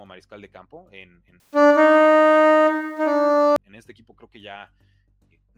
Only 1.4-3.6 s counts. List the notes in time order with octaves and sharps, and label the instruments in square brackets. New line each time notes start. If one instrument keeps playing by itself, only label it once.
[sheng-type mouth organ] D4
D#4
D#4
D4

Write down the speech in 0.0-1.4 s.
mariscal de campo. En,